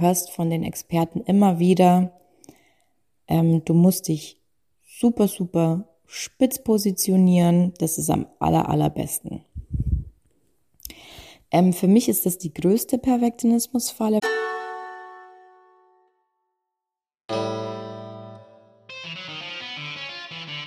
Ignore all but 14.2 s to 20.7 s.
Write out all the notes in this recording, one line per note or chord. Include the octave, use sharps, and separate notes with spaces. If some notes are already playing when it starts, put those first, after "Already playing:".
F#4 A4 F#5 C#6
A2 G3
C5
E3
F#3
D#3
F3
B3
D3
C#4
F4
E3
D3